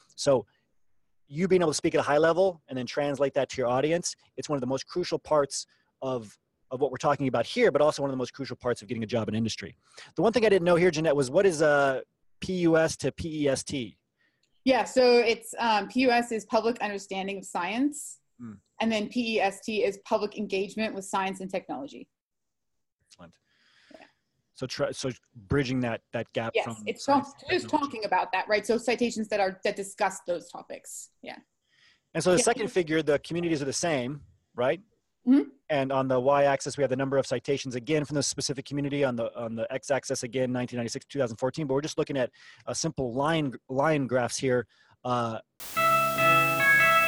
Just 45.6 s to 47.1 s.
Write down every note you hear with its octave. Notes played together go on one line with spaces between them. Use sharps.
C#2 E5
C#3 E3 E5
C#2 C#5
E5